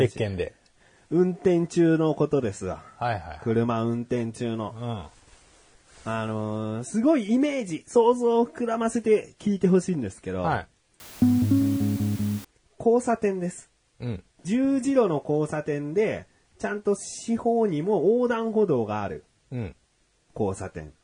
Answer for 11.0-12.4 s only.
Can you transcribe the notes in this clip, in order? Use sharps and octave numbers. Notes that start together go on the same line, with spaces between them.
G#2 B3
G#2
C#4
G#2
G#2
G#2
G#2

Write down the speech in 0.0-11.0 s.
別件で。運転中のことですわ。はいはい。車運転中の。うん。あのーすごいイメージ、想像を膨らませて聞いてほしいんですけど、はい。